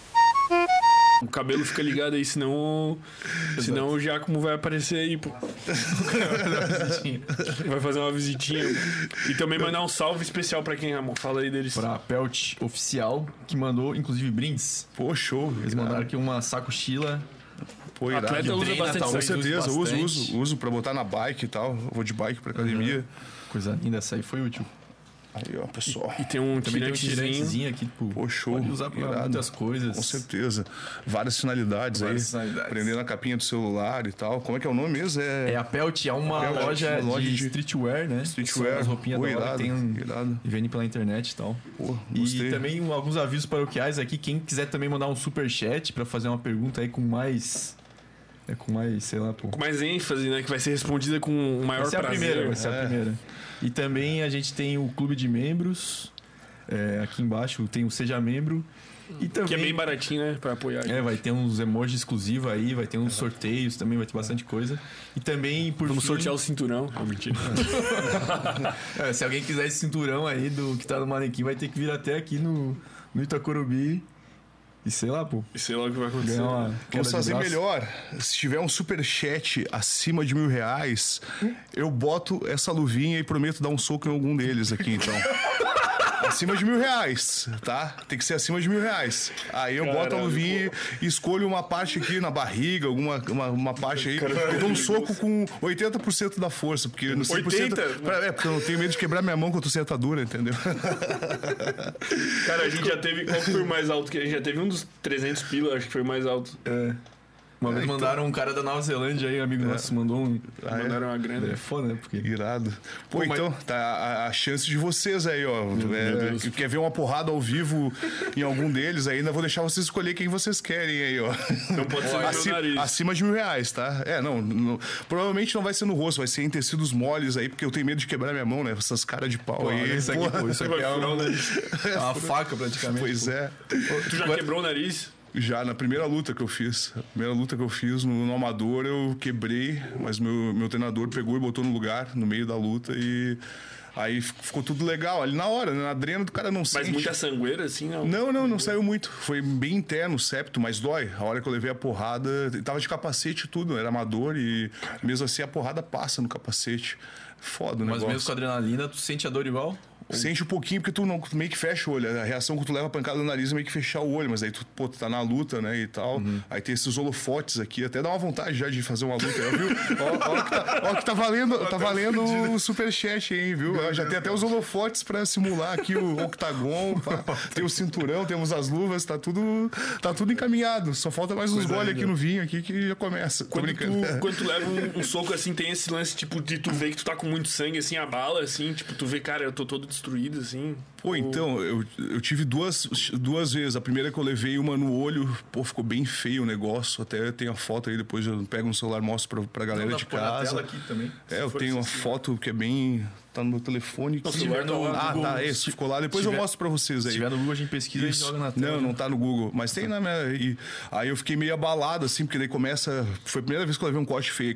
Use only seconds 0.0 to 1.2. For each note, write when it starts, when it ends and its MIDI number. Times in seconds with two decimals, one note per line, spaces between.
0.15 0.31 82
0.34 0.46 85
0.50 0.68 65
0.68 0.81 78
0.82 1.17 82